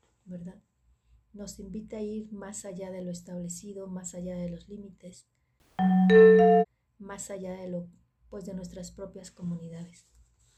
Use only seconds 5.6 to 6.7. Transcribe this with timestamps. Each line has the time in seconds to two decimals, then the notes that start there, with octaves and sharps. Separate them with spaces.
5.79 F#3
6.10 A4
6.39 F5